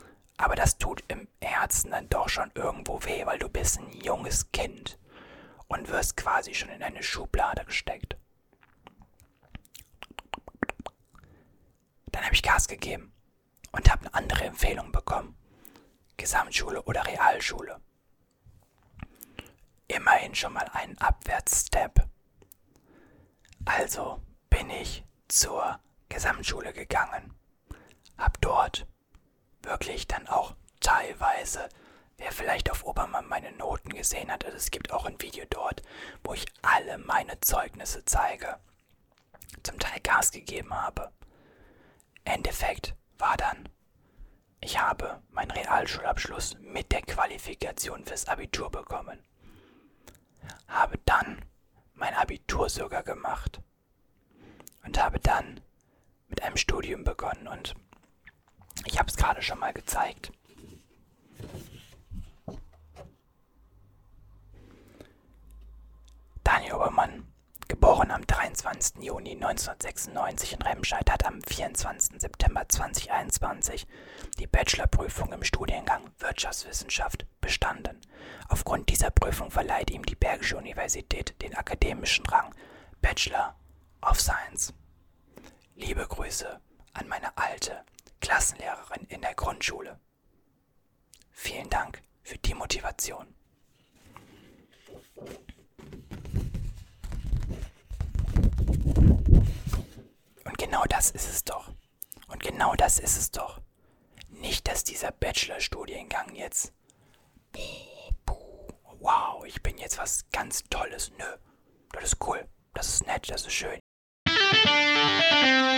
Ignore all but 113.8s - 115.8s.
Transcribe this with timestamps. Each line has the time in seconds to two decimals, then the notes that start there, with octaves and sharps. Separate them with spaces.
114.27 E4
114.36 A4
114.40 G4
114.53 A4
114.66 D4
114.96 A4
115.08 G4
115.19 E4
115.31 D4
115.42 C4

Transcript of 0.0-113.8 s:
Aber das tut im Herzen dann doch schon irgendwo weh, weil du bist ein junges Kind und wirst quasi schon in eine Schublade gesteckt. Dann habe ich Gas gegeben und habe eine andere Empfehlung bekommen. Gesamtschule oder Realschule. Immerhin schon mal einen Abwärtsstep. Also bin ich zur Gesamtschule gegangen. Hab dort wirklich dann auch teilweise, wer vielleicht auf Obermann meine Noten gesehen hat, also es gibt auch ein Video dort, wo ich alle meine Zeugnisse zeige, zum Teil Gas gegeben habe. Endeffekt war dann, ich habe meinen Realschulabschluss mit der Qualifikation fürs Abitur bekommen. Habe dann mein Abitur sogar gemacht und habe dann mit einem Studium begonnen und ich habe es gerade schon mal gezeigt. Daniel Obermann, geboren am 23. Juni 1996 in Remscheid, hat am 24. September 2021 die Bachelorprüfung im Studiengang Wirtschaftswissenschaft bestanden. Aufgrund dieser Prüfung verleiht ihm die Bergische Universität den akademischen Rang Bachelor of Science. Liebe Grüße an meine alte Klassenlehrerin in der Grundschule. Vielen Dank für die Motivation. Und genau das ist es doch. Und genau das ist es doch. Nicht, dass dieser Bachelorstudiengang jetzt. Wow, ich bin jetzt was ganz Tolles. Nö, das ist cool. Das ist nett, das ist schön.